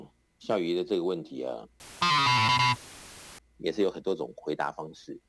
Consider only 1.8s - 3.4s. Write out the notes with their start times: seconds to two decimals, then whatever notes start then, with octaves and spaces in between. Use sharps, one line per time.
2.02 F3
2.10 D3
2.18 C#3
2.26 B2
2.37 A2
2.49 B2
2.59 B2